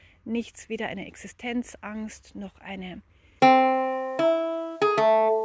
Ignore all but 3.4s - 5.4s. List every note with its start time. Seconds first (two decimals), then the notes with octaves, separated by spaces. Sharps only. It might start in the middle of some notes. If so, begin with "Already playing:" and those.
3.42 C4
4.19 E4
4.82 G#4
4.97 A3